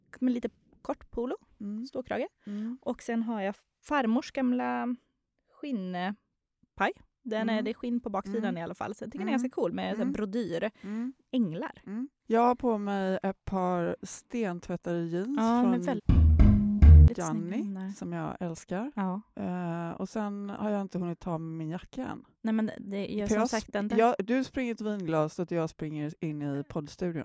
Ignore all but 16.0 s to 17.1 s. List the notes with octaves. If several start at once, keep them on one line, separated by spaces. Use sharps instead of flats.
D#2
G#3 F4
D#2 D3